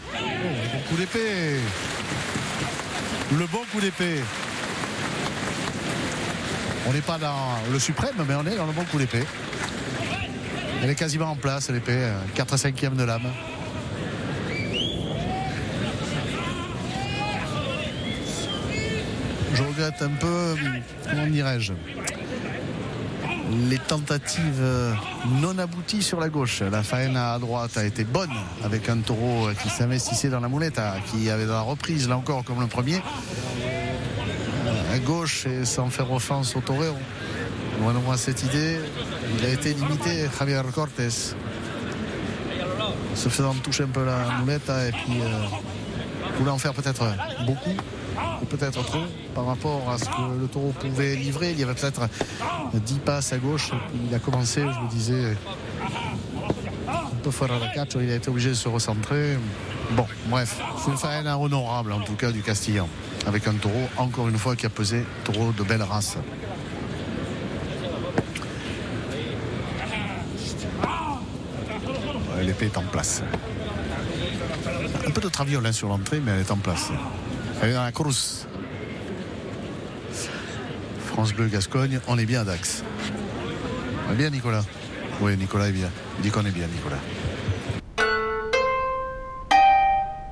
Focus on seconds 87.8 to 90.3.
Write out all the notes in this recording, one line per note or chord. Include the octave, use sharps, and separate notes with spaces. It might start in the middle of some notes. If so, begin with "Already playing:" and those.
A3 F#6
C5
D#5 G5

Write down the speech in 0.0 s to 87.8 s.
Oh, le bon coup d'épée. Le bon coup d'épée. On n'est pas dans le suprême, mais on est dans le bon coup d'épée. Elle est quasiment en place, l'épée. 4 à 5e de lame. Je regrette un peu, comment dirais-je, les tentatives non abouties sur la gauche. La faine à droite a été bonne avec un taureau qui s'investissait dans la moulette, qui avait de la reprise là encore comme le premier. À gauche et sans faire offense au taureau. Loin de moi cette idée, il a été limité Javier Cortés. Se faisant toucher un peu la moulette et puis euh, voulait en faire peut-être beaucoup peut-être trop par rapport à ce que le taureau pouvait livrer. Il y avait peut-être 10 passes à gauche. Il a commencé, je vous disais, un peu fort à la catch. Il a été obligé de se recentrer. Bon, bref, c'est une faine honorable en tout cas du Castillan. Avec un taureau, encore une fois, qui a pesé taureau de belle race. L'épée est en place. Un peu de traviole sur l'entrée, mais elle est en place. Elle est dans la course. France Bleu Gascogne, on est bien à Dax. On est bien Nicolas Oui, Nicolas est bien. Il dit qu'on est bien, Nicolas.